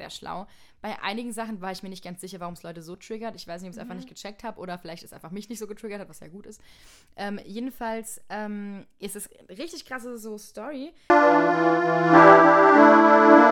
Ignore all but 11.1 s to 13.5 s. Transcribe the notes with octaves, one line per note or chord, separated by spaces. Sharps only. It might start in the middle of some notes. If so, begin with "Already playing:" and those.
Already playing: D4 F4
E3
E3
E3
D4 E4 G4
D4
A3 E4
D4
A#3